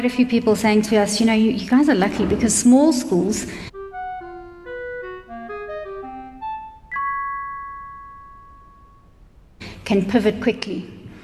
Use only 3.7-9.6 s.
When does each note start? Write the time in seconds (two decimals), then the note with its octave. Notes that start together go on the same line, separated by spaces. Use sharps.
3.74 G4
3.93 F#5
4.21 F4
4.66 B4
5.02 F#4
5.28 A#3
5.49 G#4
5.68 D#5
5.85 G4
6.02 C4
6.41 A5
6.92 C#6 G#6 B6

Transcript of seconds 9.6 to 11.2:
can pivot quickly